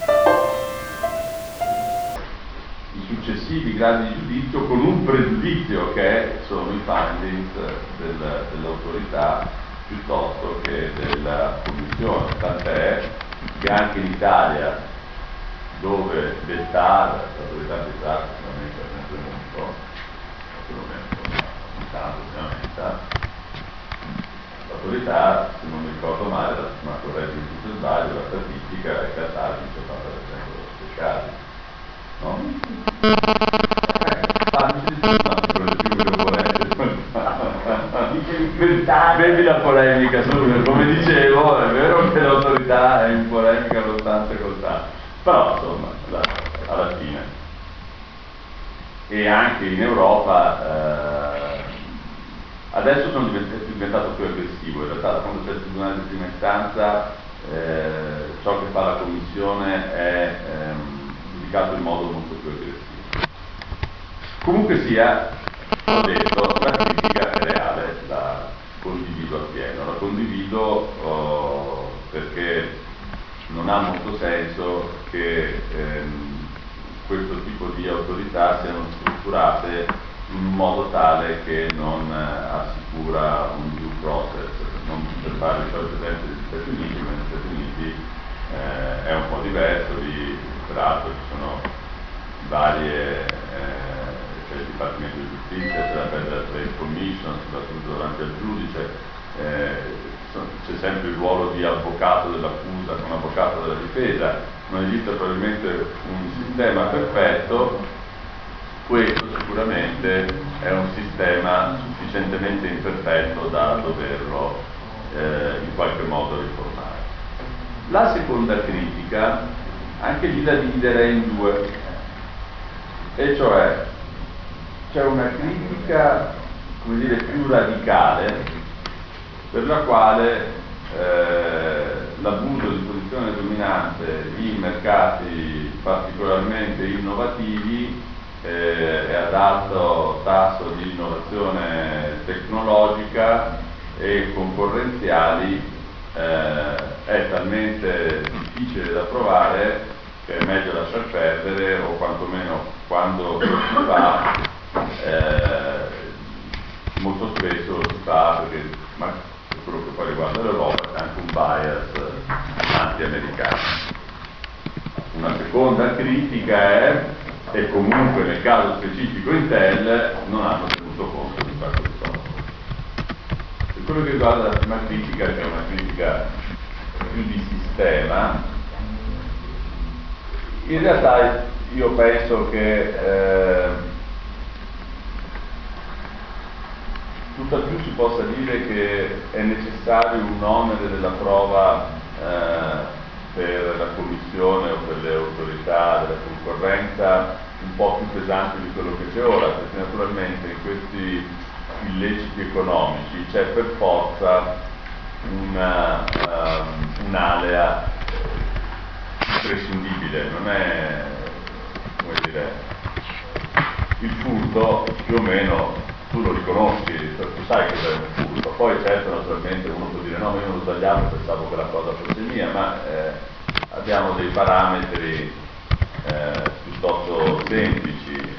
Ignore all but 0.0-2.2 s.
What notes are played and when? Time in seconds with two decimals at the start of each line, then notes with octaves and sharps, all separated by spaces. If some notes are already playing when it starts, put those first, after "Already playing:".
Already playing: E5
0.08 D5
0.26 C5
1.03 E5
1.60 F5